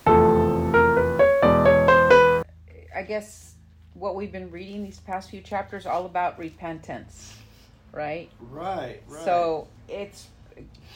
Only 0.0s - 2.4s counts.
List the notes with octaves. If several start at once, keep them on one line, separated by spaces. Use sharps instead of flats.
F1 E2 C3 F3 A3 A4
A#4
B4
C#5
E2 B2 G#3 D5
C#5
C5
B4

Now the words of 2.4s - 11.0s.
I guess what we've been reading these past few chapters all about repentance, right? Right, right. So it's